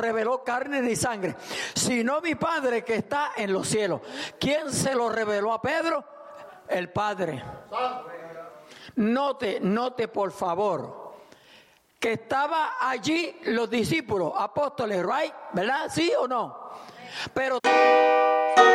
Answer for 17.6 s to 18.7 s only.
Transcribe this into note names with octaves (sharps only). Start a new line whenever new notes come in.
D#4 G4 B4
F#4 A#4 D#6